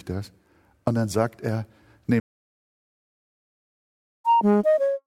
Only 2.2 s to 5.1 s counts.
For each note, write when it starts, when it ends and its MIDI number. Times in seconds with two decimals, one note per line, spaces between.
4.26 4.40 82
4.42 4.60 56
4.65 4.77 75
4.79 4.95 73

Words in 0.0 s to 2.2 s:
das und dann sagt er, nee,